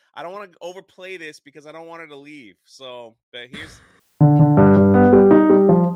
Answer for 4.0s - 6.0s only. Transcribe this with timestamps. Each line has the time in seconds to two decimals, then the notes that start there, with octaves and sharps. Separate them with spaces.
4.20 D3
4.39 D3
4.57 G2
4.76 G2
4.94 B3
5.13 G3
5.31 D#4
5.50 G3
5.69 F3